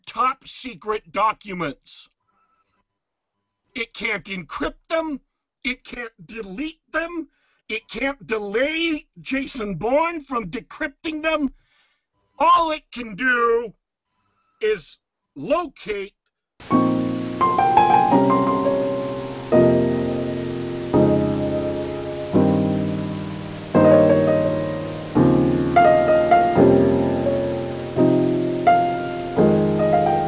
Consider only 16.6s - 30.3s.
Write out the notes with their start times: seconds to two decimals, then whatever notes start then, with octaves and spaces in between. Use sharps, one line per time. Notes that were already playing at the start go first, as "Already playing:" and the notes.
16.71 A#2 F3 C4 D#4 C#6
17.41 C6
17.58 G5
17.77 G#5
17.90 G5
17.94 G#5
18.12 C3 G3 C#4 A#5
18.30 C6
18.47 C6
18.65 C#5
19.52 F2 C3 F3 A#3 D#5
20.93 F2 C#3 G#3 D#4
22.33 G2 D#3 G3 C4
23.74 G2 D#3 A#3 D#4 C5
23.85 D#5
23.91 C#5
24.09 C#5
24.27 D#5
24.45 C#5
25.15 D#2 C#3 F3 C4
25.76 F5
25.84 D#5
26.08 D#5
26.31 F5
26.55 F2 C3 G3 A#3 C#4
27.26 C#5
27.96 C3 F3 C4 D#4
28.67 F5
29.36 F2 D#3 G#3
29.79 D#5
29.93 F5
30.06 G5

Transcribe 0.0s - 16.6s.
top secret documents. It can't encrypt them, it can't delete them, it can't delay Jason Bourne from decrypting them. All it can do is locate